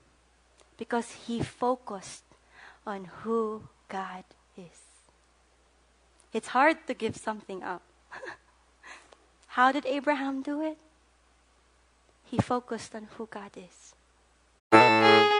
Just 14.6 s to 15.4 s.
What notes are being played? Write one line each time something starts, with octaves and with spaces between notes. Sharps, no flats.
A2 A4
B2
A2
G#4